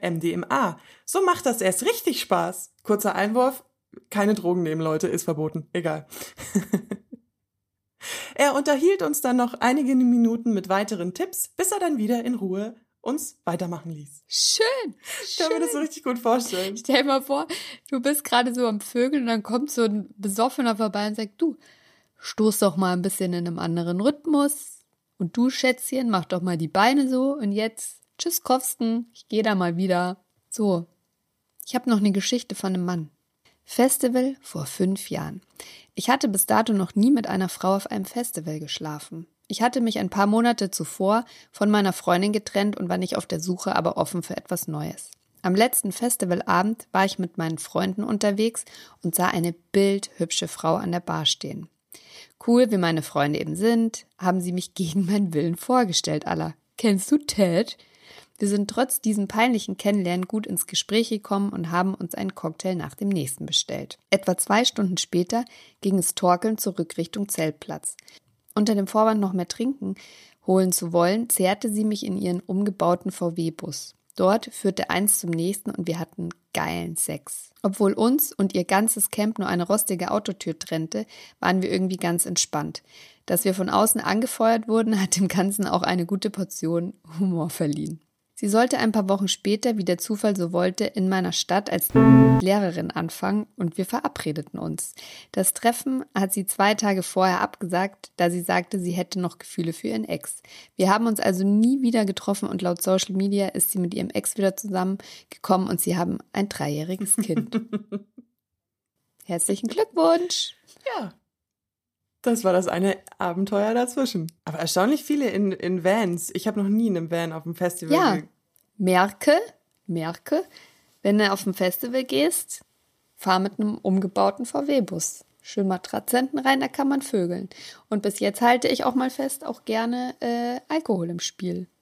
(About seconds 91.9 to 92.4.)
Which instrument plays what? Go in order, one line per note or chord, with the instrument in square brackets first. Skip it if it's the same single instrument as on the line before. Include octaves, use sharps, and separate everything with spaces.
[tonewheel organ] C3 [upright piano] A3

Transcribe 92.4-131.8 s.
Lehrerin anfangen und wir verabredeten uns. Das Treffen hat sie zwei Tage vorher abgesagt, da sie sagte, sie hätte noch Gefühle für ihren Ex. Wir haben uns also nie wieder getroffen und laut Social Media ist sie mit ihrem Ex wieder zusammengekommen und sie haben ein dreijähriges Kind. Herzlichen Glückwunsch! Ja. Das war das eine Abenteuer dazwischen. Aber erstaunlich viele in, in Vans. Ich habe noch nie in einem Van auf dem Festival ja merke, merke, wenn du auf ein Festival gehst, fahr mit einem umgebauten VW-Bus. Schön Matrazenten rein, da kann man vögeln. Und bis jetzt halte ich auch mal fest, auch gerne äh, Alkohol im Spiel.